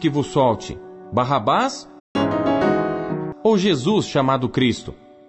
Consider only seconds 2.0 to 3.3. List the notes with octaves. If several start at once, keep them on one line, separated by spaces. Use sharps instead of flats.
A#1 G#2 E3 G#3 C#4
D#4
C#4 E4
G#1 G#2 E3 G#3 D#4 F#4
D#3 F#3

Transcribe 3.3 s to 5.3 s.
ou Jesus chamado Cristo?